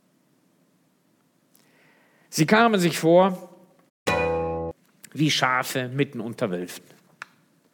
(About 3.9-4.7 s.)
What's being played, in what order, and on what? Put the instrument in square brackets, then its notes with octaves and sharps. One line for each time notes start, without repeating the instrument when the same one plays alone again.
[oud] E2 B4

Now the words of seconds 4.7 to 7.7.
wie Schafe mitten unter Wölfen.